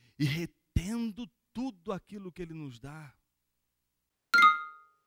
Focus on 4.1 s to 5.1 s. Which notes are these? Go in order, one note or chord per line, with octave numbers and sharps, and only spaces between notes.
D#6 F6 C7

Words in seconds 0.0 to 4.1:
e retendo tudo aquilo que ele nos dá.